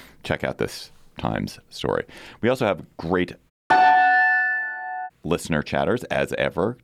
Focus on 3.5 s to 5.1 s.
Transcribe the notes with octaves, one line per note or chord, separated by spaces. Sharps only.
F#5 A5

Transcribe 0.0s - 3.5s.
check out this Times story. We also have great